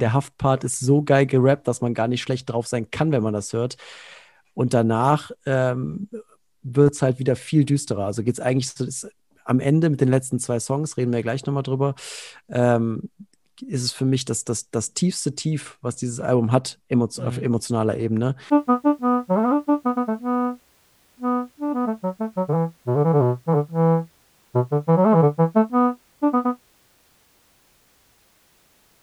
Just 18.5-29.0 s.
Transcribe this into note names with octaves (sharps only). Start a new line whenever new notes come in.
D4
B3
D4
B3
F#3
A3
B3
D4
D4
B3
B3
A3
B3
B3
D4
B3
A3
F#3
A3
F#3
D3
E3
B2
D3
E3
D3
B2
E3
D3
E3
B2
D3
E3
F#3
A3
E3
D3
E3
A3
B3
D4
B3
B3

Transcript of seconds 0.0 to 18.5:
Der Haftpart ist so geil gerappt, dass man gar nicht schlecht drauf sein kann, wenn man das hört. Und danach ähm, wird es halt wieder viel düsterer. Also geht es eigentlich so, ist, am Ende mit den letzten zwei Songs, reden wir gleich nochmal drüber, ähm, ist es für mich das, das, das tiefste Tief, was dieses Album hat, emotio auf Mhm. emotionaler Ebene.